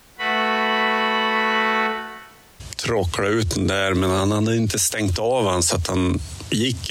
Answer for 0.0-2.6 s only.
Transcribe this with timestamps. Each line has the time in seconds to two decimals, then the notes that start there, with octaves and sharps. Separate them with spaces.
0.19 A3 F#4 B4 B5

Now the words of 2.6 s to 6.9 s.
tråckla ut den där, men han hade inte stängt av den så att han gick